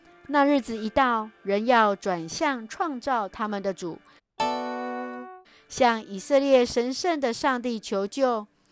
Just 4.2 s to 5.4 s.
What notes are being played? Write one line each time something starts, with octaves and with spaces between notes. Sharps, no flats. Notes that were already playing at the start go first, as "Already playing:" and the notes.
B3 F#4 A4 D5 E5 A5